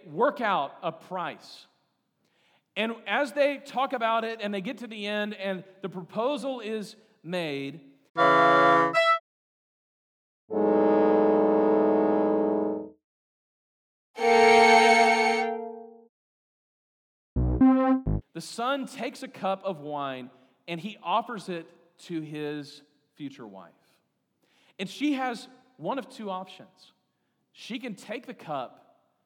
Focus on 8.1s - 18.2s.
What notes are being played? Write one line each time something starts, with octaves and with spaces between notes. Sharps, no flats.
C#3 E3 E4 C#5 F5
E5
E2 A2 F#3 G#3 D#4 A4
A#3 A4 F5 G5 C#7
B1
C4
G#1